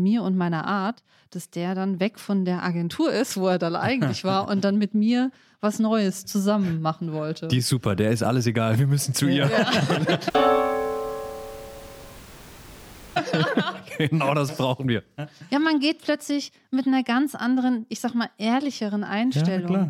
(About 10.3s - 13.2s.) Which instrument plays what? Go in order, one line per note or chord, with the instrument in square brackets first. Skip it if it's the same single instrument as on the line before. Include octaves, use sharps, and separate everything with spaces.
[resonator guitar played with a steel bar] C4 C#4 A4 C#5 D5 F#5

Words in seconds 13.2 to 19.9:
genau das brauchen wir. ja, man geht plötzlich mit einer ganz anderen, ich sag mal, ehrlicheren Einstellung klar.